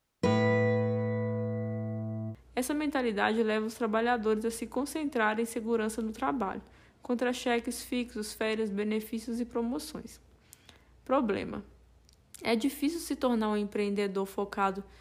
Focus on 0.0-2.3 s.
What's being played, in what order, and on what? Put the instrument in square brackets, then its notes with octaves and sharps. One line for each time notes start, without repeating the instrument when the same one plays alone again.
[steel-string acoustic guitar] A2 B4